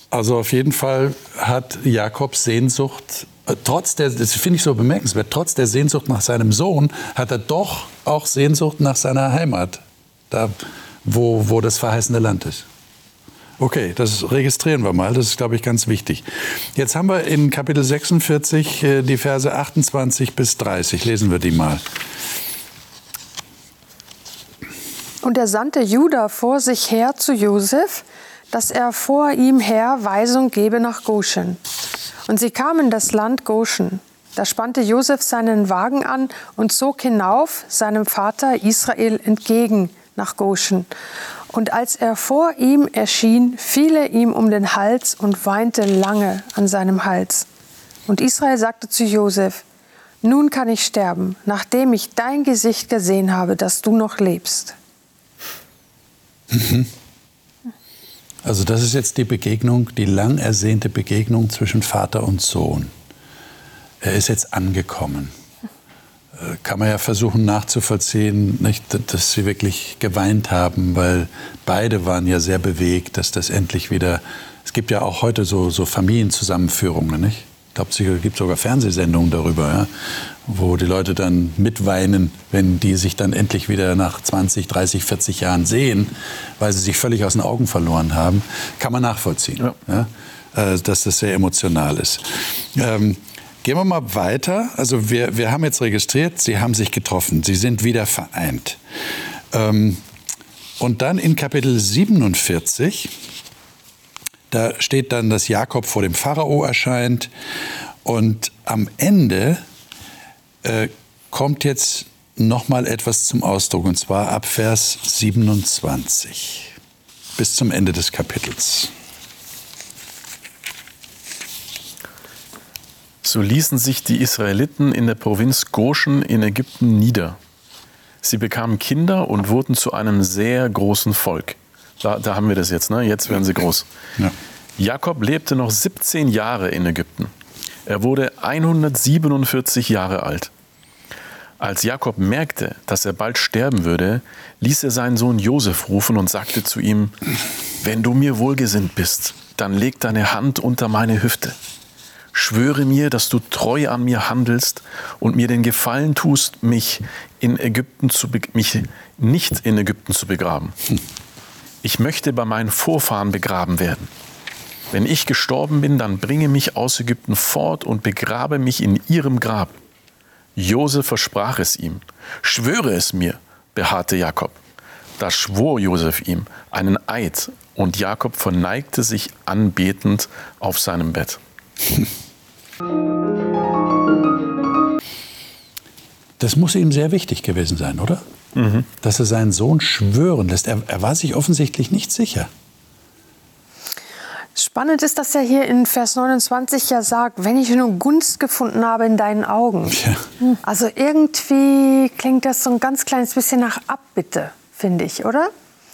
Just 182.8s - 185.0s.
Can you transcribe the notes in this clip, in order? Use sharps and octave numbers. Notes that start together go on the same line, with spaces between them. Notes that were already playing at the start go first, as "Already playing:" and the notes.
Already playing: F3 D#6
D#4
F3
G#3
F3
F3 G#5
A#5
D#4 C#6
D#4 C#6
D#3 F6
C#4 D#6
A#3
C#4
C#6
D#4 D#6